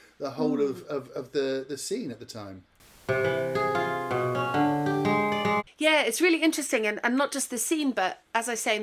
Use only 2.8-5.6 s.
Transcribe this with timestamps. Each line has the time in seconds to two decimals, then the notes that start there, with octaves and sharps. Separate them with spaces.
3.09 C3
3.24 E3
3.55 G#4
3.75 F4
4.11 B2
4.35 C#4
4.54 D3
4.86 G4
5.05 G#3
5.32 D5
5.45 G#3